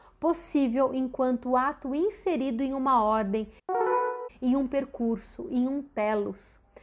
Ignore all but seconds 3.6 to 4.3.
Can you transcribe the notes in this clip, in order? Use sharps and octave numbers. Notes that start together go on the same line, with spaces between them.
F#4
A#4
A4
B4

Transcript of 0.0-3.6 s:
possível enquanto ato inserido em uma ordem,